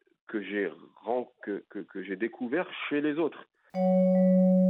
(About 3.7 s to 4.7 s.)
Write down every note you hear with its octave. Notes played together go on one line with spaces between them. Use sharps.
F#3 C#5 F#5
F#3